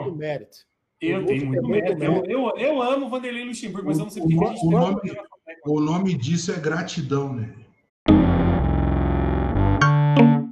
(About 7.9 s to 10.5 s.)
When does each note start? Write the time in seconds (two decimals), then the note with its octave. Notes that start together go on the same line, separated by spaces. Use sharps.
8.08 F#1 F2 G#3 C4 D#4
8.59 C2 F2
9.55 G1 G2
9.81 D3 C#6 F6 G6
10.17 A#3 C#4